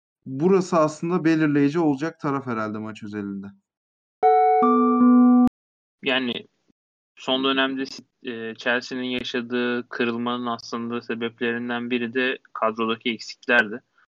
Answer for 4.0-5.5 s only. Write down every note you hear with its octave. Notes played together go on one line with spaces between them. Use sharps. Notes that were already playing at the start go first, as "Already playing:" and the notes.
A4 F#5
B3 D6
B3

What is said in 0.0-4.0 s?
Burası aslında belirleyici olacak taraf herhalde maç özelinde.